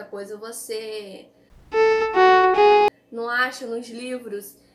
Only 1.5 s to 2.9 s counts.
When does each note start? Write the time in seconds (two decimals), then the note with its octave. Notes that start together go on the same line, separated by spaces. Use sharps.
1.74 A4
2.16 F#4
2.56 G#4